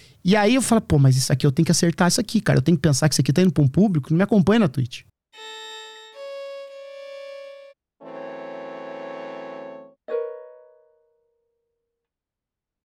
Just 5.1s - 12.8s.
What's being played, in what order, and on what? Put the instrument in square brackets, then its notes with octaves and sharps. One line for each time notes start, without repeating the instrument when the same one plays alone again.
[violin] A4 A#6
C#5
C#5 D5
[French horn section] F#2 E3 A3 C4 C#5
[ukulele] A#4 B4 C#5 D#5